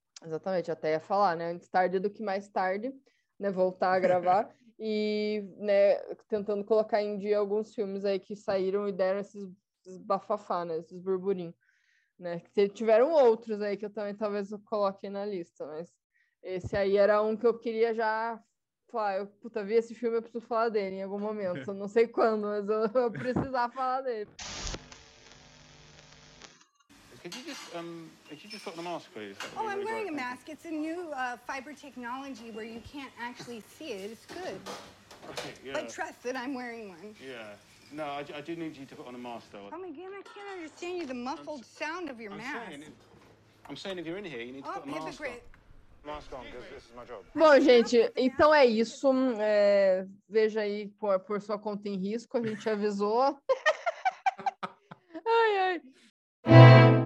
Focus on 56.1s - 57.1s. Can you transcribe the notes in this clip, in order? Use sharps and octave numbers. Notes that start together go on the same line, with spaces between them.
B2 A3 C4 E4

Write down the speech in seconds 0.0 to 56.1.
Exatamente, até ia falar, né? Antes tarde do que mais tarde, né? Voltar a gravar e, né, tentando colocar em dia alguns filmes aí que saíram e deram esses, esses bafafá, né? Esses burburinhos, né? Que tiveram outros aí que eu também talvez eu coloque na lista, mas esse aí era um que eu queria já falar, eu puta, vi esse filme, eu preciso falar dele em algum momento. Eu não sei quando, mas eu, eu precisar falar dele. Could you just um, could you just put on a mask, please? Oh, be I'm really wearing a mask. It's a new uh, fiber technology where you can't actually see it. It's good. Okay, yeah. But trust that I'm wearing one. yeah. No, I, I do need you to put on a mask, though. Come again? I can't understand you. The muffled sound of your I'm mask. saying, I'm saying if you're in here, you need to Oh, put a mask hypocrite. on. Mask on, because this is my job. Bom, gente, então é isso. É, veja aí por, por sua conta em risco, a gente avisou. ai, ai.